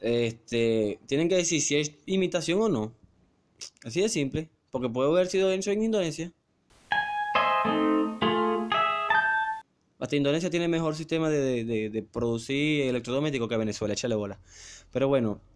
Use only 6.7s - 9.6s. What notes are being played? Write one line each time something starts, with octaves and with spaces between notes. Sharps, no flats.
G#5
C5 D#5 E5 G#5
A3 C4 D#4
A3 F4 G#4
G#4 E5
A5 G6